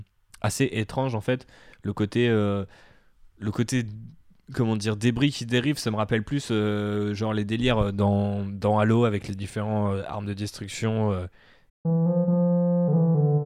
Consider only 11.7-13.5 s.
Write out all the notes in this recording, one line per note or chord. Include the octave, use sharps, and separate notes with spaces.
E3
F3
F3
D3
E3
D3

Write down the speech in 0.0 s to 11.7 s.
assez étrange en fait, le côté, le côté comment dire, débris qui dérivent, ça me rappelle plus euh, genre les délires euh, dans, dans Halo avec les différents euh, armes de destruction